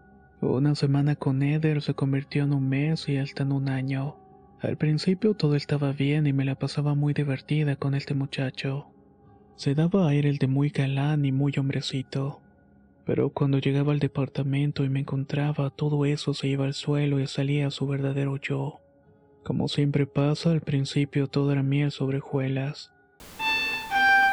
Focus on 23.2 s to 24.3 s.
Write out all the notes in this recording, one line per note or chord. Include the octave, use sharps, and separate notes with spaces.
A5
G5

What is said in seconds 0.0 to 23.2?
Una semana con Eder se convirtió en un mes y hasta en un año. Al principio todo estaba bien y me la pasaba muy divertida con este muchacho. Se daba a el de muy galán y muy hombrecito. Pero cuando llegaba al departamento y me encontraba, todo eso se iba al suelo y salía su verdadero yo. Como siempre pasa, al principio todo era miel sobre hojuelas.